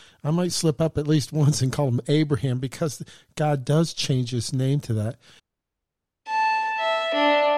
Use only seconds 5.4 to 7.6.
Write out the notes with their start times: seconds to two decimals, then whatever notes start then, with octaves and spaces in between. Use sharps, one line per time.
6.28 A5
6.80 E5
7.14 D4